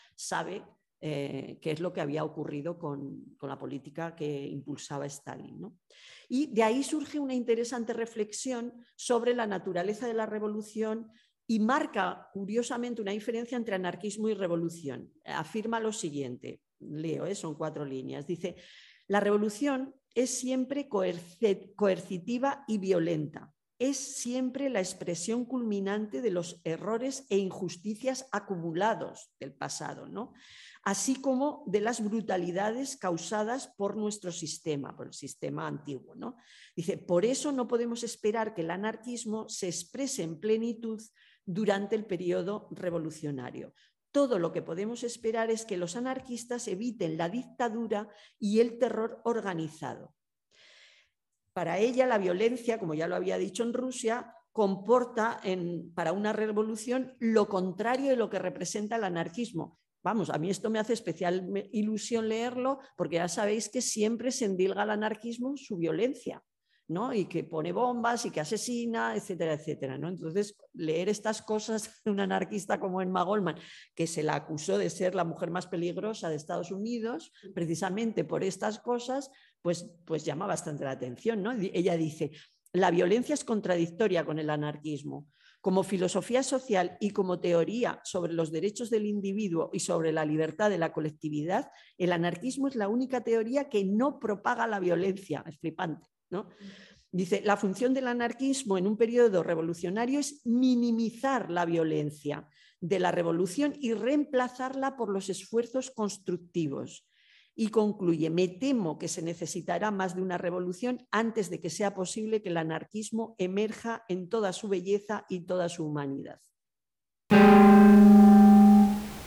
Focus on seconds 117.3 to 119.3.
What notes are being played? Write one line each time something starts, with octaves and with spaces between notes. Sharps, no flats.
G#3 G4 G#4